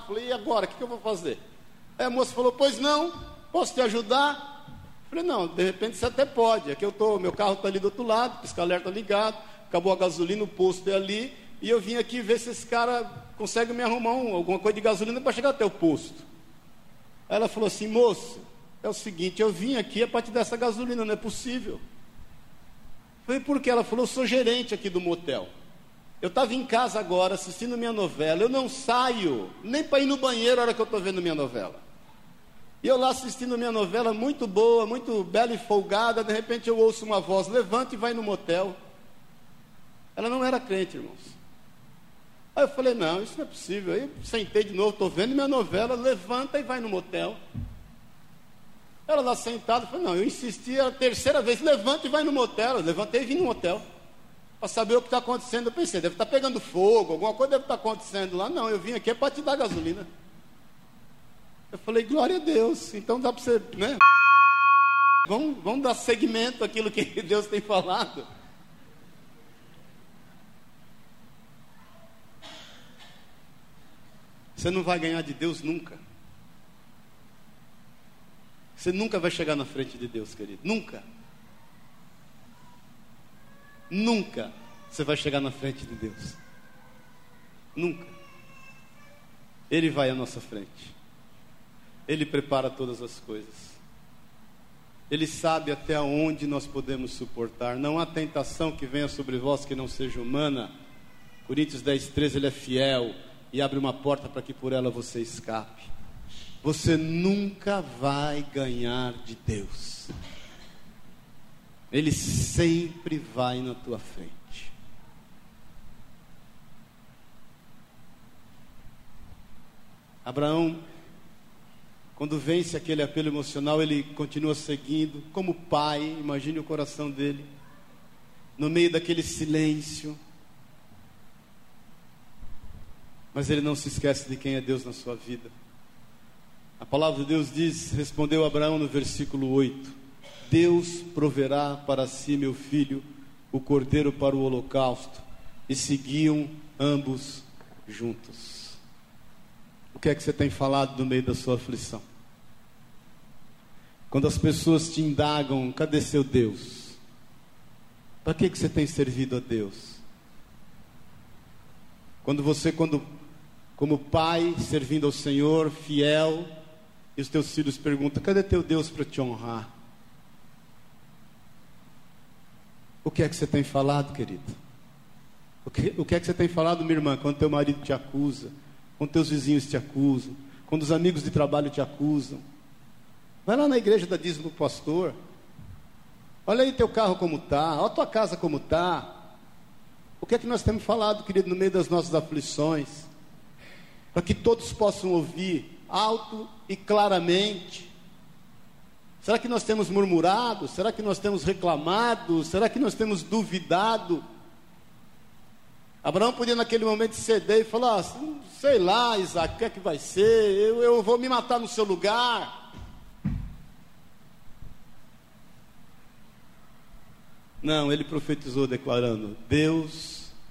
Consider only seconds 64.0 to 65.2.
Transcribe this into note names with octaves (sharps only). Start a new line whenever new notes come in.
C#6 F6